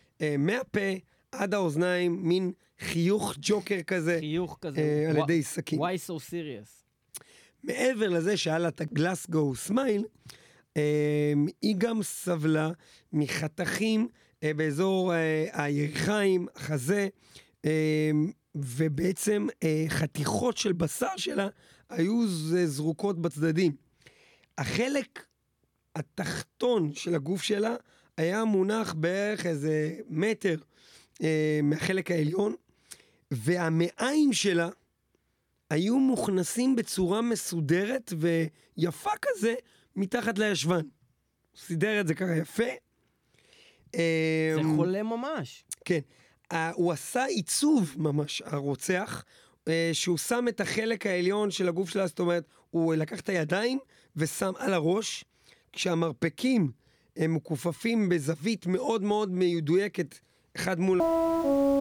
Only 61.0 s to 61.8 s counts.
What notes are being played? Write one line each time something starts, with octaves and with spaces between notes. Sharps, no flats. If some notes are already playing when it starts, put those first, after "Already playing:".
Already playing: E4
C#4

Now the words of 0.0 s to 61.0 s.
אה, מהפה עד האוזניים, מין חיוך ג'וקר כזה, חיוך כזה. אה, על ידי סכין. Why so serious? מעבר לזה שהיה לה את ה Glasgow smile, אה, היא גם סבלה מחתכים אה, באזור אה, הירכיים, החזה, אה, ובעצם אה, חתיכות של בשר שלה היו זרוקות בצדדים. החלק התחתון של הגוף שלה היה מונח בערך איזה מטר אה, מהחלק העליון, והמעיים שלה היו מוכנסים בצורה מסודרת ויפה כזה מתחת לישבן. סידר את זה ככה יפה. זה אמ, חולה ממש. כן. הוא עשה עיצוב ממש, הרוצח, אה, שהוא שם את החלק העליון של הגוף שלה, זאת אומרת, הוא לקח את הידיים ושם על הראש, כשהמרפקים הם מכופפים בזווית מאוד מאוד מדויקת אחד מול